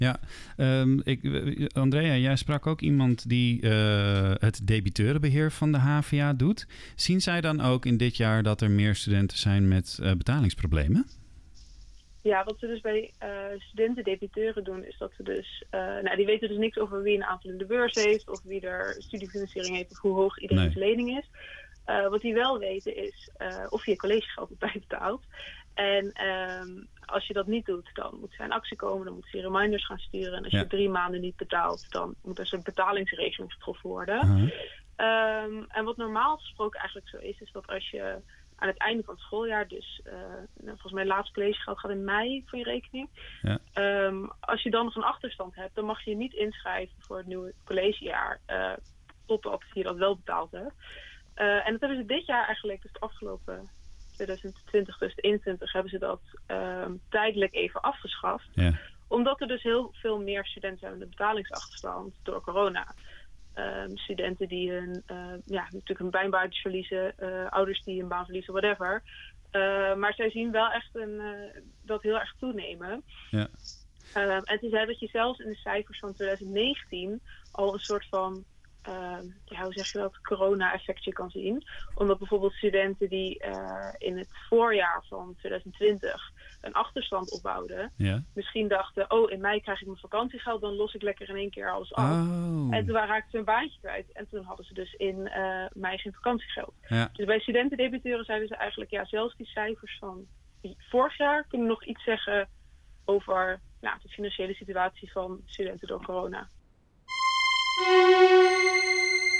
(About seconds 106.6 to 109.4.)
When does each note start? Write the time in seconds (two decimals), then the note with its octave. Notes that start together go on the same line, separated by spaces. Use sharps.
107.07 C6
107.76 F#4
108.38 C7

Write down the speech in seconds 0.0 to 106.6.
Ja, ehm, ik, eh, Andrea, jij sprak ook iemand die eh, het debiteurenbeheer van de HVA doet. Zien zij dan ook in dit jaar dat er meer studenten zijn met eh, betalingsproblemen? Ja, wat ze dus bij eh studenten-debiteuren doen, is dat ze dus... eh, nou, die weten dus niks over wie een aanvullende beurs heeft... of wie er studiefinanciering heeft of hoe hoog iedereen's lening is. Eh, wat die wel weten is eh, of je je collegegeld op tijd betaalt. En ehm, als je dat niet doet, dan moet ze in actie komen. Dan moet ze reminders gaan sturen. En als Ja. je drie maanden niet betaalt, dan moet er een betalingsregeling getroffen worden. Ehm, en wat normaal gesproken eigenlijk zo is, is dat als je aan het einde van het schooljaar, dus eh, nou, volgens mij laatste collegegeld gaat in mei van je rekening. Ja. Ehm, als je dan nog een achterstand hebt, dan mag je je niet inschrijven voor het nieuwe collegejaar eh, totdat je dat wel betaald hebt. Eh, en dat hebben ze dit jaar eigenlijk, dus het afgelopen 2020, 2021, hebben ze dat ehm, tijdelijk even afgeschaft Ja. omdat er dus heel veel meer studenten zijn met een betalingsachterstand door corona. Ehm, studenten die hun, eh, ja, natuurlijk een bijbaantje verliezen, eh, ouders die een baan verliezen, whatever. Maar zij zien wel echt een, eh, dat heel erg toenemen. Ja. En ze zei dat je zelfs in de cijfers van 2019 al een soort van, ehm, ja, hoe zeg je dat, corona-effectje kan zien. Omdat bijvoorbeeld studenten die eh, in het voorjaar van 2020 een achterstand opbouwden, Ja. misschien dachten, oh, in mei krijg ik mijn vakantiegeld, dan los ik lekker in één keer alles af. Oh. En toen raakten ze een baantje kwijt. En toen hadden ze dus in eh, mei geen vakantiegeld. Ja. Dus bij studentendebiteuren zeiden ze eigenlijk, ja, zelfs die cijfers van vorig jaar kunnen nog iets zeggen over nou, de financiële situatie van studenten door corona.